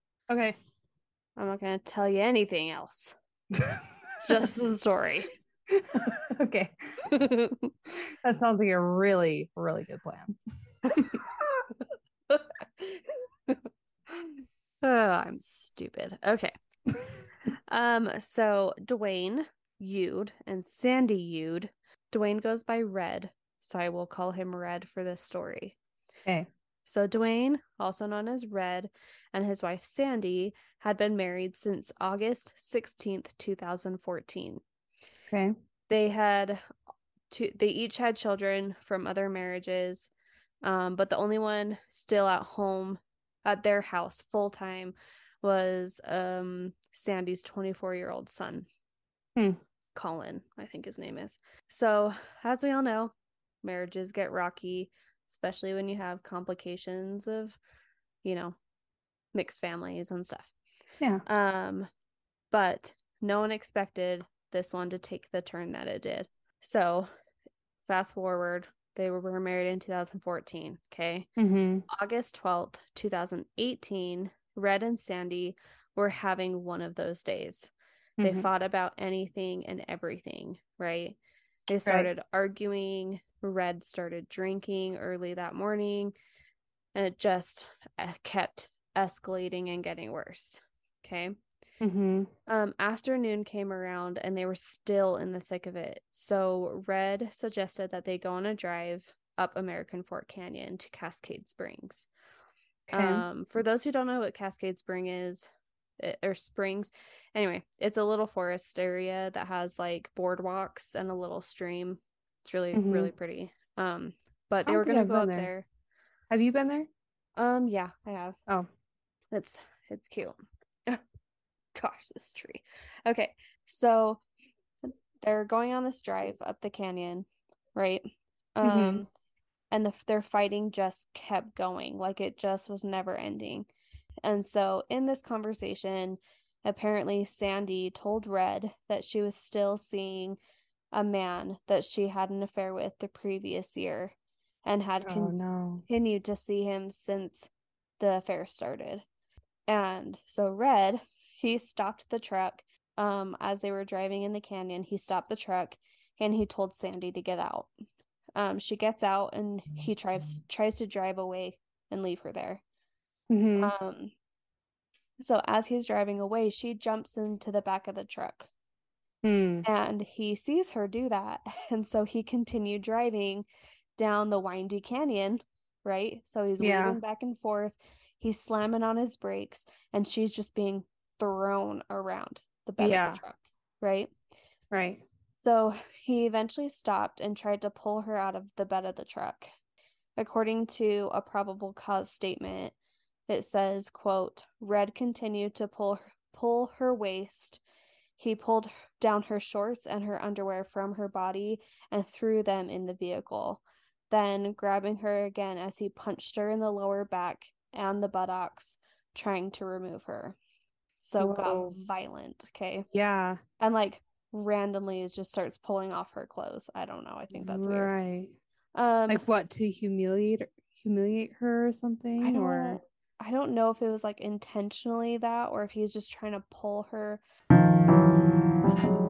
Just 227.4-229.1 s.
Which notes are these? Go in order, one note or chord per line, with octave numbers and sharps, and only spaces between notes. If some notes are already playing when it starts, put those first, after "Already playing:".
D#3 F3
E3 F#3
F3 G3
F#3 G#3